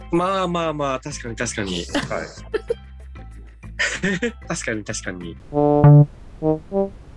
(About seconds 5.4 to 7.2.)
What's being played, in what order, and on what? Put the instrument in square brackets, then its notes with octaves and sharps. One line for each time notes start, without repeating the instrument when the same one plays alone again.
[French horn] D3
[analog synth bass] D3
[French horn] D#3
G3